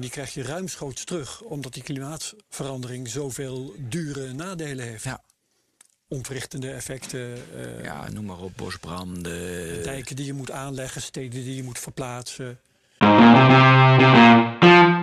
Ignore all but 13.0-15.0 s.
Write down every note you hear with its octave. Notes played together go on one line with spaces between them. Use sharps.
G#2
A#2
C3
C3
C3
A#2
F3